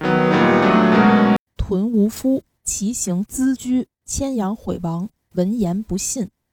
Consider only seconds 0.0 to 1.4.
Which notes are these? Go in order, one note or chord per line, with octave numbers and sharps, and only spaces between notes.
D#3 F#3 B3
A#2 G3 B3 D#4
A#2 F#3 A3 D4
B2 G#3 C#4 F#4 A#4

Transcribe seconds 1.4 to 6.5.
屯无夫。其行资居，牵羊毁王，闻言不信。